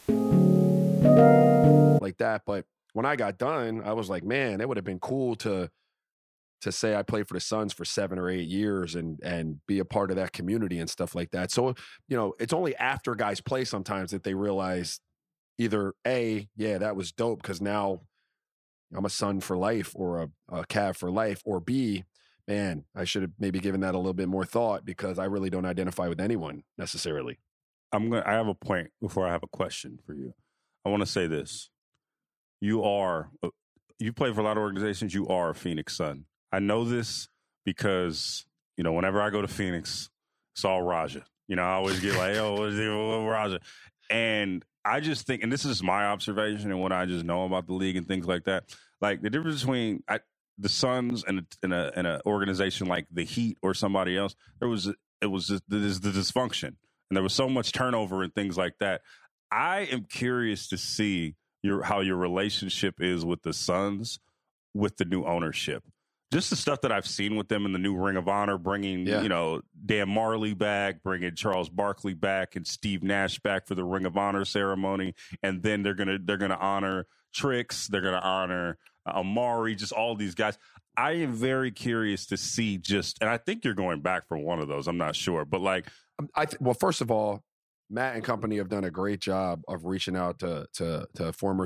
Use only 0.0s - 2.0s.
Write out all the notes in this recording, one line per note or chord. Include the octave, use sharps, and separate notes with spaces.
A3 C4 G#4
D3 F#3
D3 B3 D#5
A#4 F5
D3 A#4